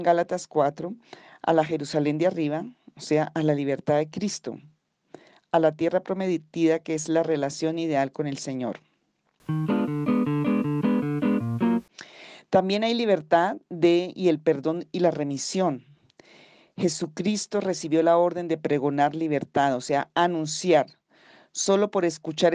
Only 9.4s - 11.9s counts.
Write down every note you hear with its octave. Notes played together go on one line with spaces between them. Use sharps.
D#3
G#3 B3 D4 F4
D3
G#3 B3 D4
D3
G#3 B3 D4
D3
G#3 B3 D4
D3
G#3 B3 D4
A#2
F#3 A#3 F4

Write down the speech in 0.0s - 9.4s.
Gálatas 4, a la Jerusalén de arriba, o sea, a la libertad de Cristo, a la tierra prometida que es la relación ideal con el Señor.